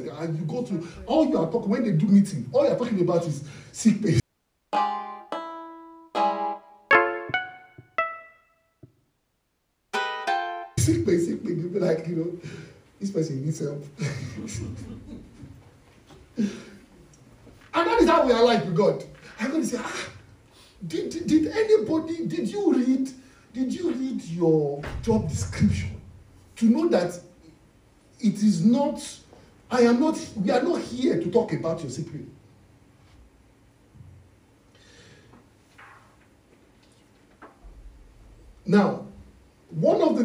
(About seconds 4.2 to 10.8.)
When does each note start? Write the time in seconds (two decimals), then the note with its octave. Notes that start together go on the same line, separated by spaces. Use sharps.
4.73 G#3 F4 G4
5.32 E4
6.15 G3 G#3 E4 G#4
6.91 F4 A4 C#5
7.34 F#5
7.98 E5
9.93 G4 A4 B4 D#5
10.27 F4 A4 G5 A5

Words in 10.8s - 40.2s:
sick pay sick pay you be like you know this person needs help. And that is how we are like with God. I'm going to say ah did, did did anybody did you read did you read your job description to know that it is not, I am not, we are not here to talk about your secret. Now, one of the